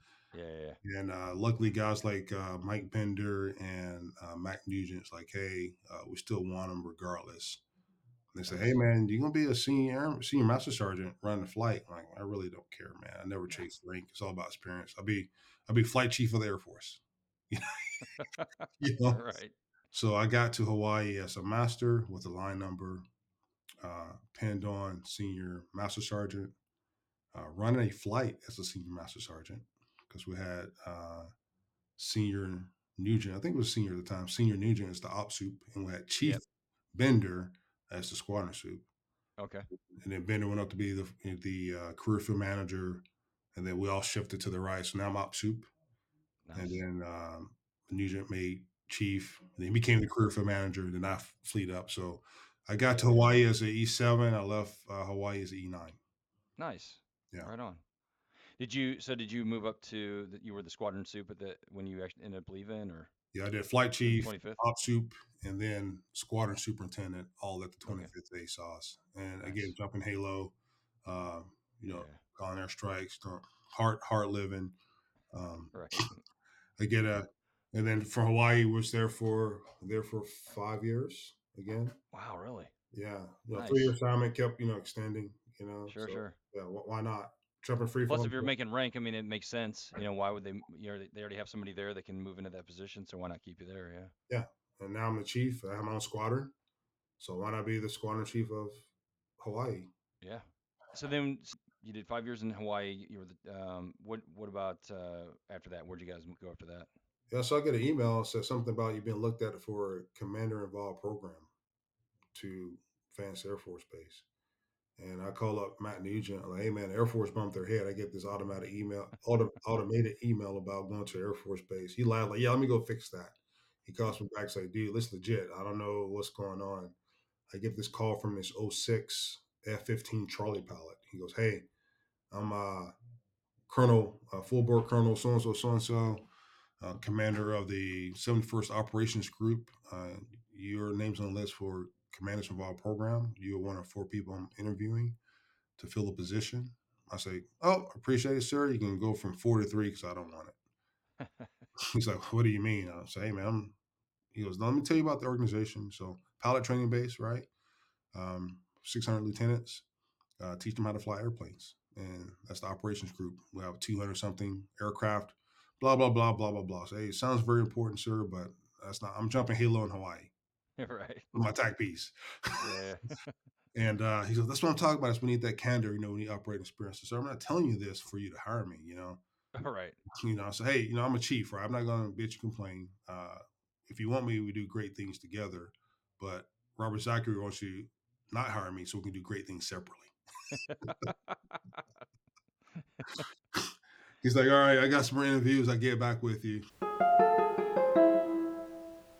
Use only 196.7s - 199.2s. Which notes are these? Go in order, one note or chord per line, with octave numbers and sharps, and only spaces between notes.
G#4
F5
A4
G#4
G#4
C5
E4